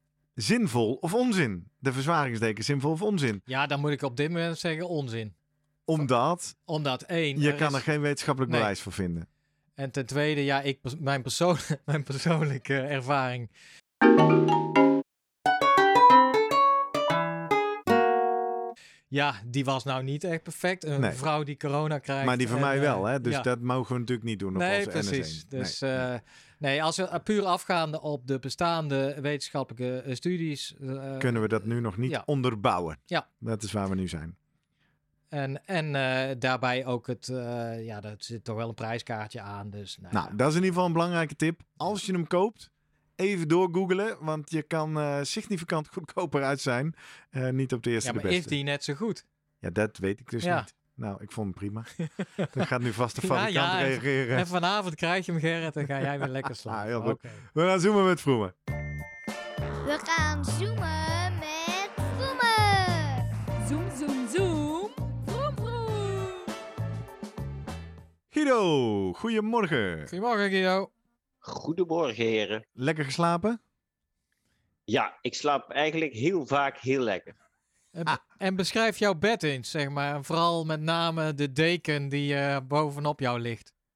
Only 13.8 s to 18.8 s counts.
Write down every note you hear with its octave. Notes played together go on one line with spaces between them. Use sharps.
A#3 C4 D#4 F#4 G4 A#4
D#3 D#5 G5 A5
E4 F#4 G4
G#5 A#5
C#4 G4 C5 D#5 G#5 B5
F#5
C#5
G4
B4
C4
A4
C#5
D5
E3
G#4
A#3 F#4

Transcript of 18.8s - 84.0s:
ja, die was nou niet echt perfect. Een Nee. vrouw die corona krijgt. Maar die van en, mij eh, wel, hè? Dus ja. dat mogen we natuurlijk niet doen op Nee, precies. NS1. Dus Nee. nee, nee als we eh, puur afgaande op de bestaande wetenschappelijke eh, studies. eh, Kunnen we dat nu nog niet ja. onderbouwen? Ja. Dat is waar we nu zijn. En, en eh, daarbij ook het, eh, ja, daar zit toch wel een prijskaartje aan. Dus, nou, Nou, dat is in ieder geval een belangrijke tip. Als je hem koopt, even doorgoogelen, want je kan eh, significant goedkoper uit zijn. Eh, niet op de eerste ja, maar de is die net zo goed? Ja, dat weet ik dus Ja. niet. Nou, ik vond hem prima. Dan gaat nu vast de fabrikant ja, reageren. En vanavond krijg je hem, Gerrit, en ga jij weer lekker slapen. Ah, heel goed. We gaan zoomen met Vroemen. We gaan zoomen Guido, goedemorgen. Goedemorgen, Guido. Goedemorgen, heren. Lekker geslapen? Ja, ik slaap eigenlijk heel vaak heel lekker. En, Ah. en beschrijf jouw bed eens, zeg maar. En vooral met name de deken die eh, bovenop jou ligt.